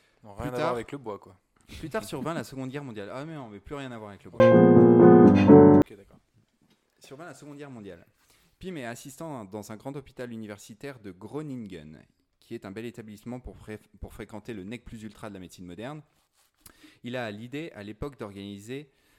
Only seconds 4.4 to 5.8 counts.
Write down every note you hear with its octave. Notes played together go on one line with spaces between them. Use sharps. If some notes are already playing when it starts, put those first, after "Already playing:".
Already playing: A#2 C5
F3 G#3 B3
A#2
F3 G#3 B3
G2
D3 F#3 A3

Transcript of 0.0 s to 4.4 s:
Non, Plus rien à tard- voir avec le bois, quoi. Plus tard survint la Seconde Guerre mondiale. Ah mais non, mais plus rien à voir avec le bois.